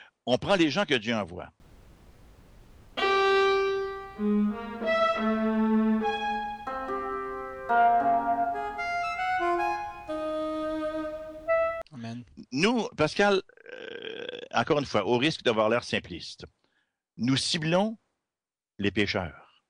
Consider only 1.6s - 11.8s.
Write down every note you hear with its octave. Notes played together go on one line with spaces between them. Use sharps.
G4
G#3
A#3
E5
A3
G#5
C4
G4
A#3
C#3
G#4
F5
E6
F#5
F4
G#5
D#4
E5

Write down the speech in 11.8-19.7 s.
Amen. Nous, Pascal, euh, encore une fois, au risque d'avoir l'air simpliste, nous ciblons les pécheurs.